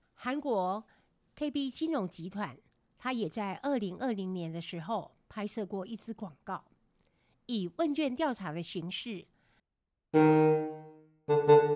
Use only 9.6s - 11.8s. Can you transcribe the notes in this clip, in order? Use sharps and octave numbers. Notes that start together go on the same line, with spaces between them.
D#3
D3
D3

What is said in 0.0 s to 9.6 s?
韩国。KB 金融集团，他也在二零二零年的时候拍摄过一支广告，以问卷调查的形式